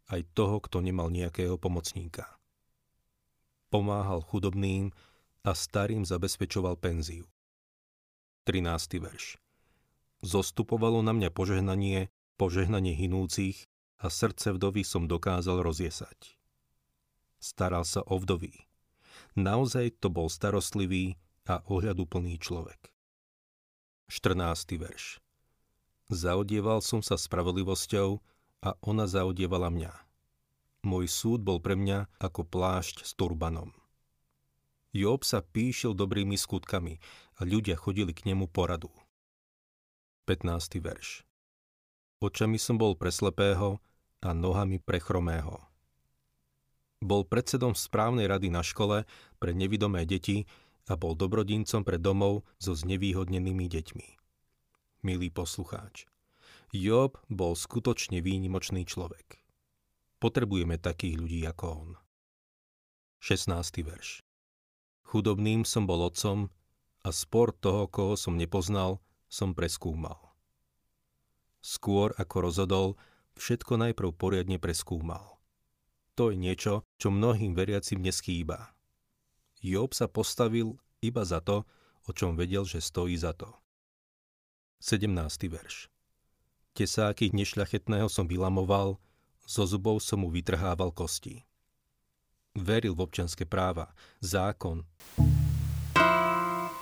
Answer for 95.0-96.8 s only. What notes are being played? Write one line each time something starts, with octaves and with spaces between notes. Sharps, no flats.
D#2 A#2 D3
F3 E4 F#6 E7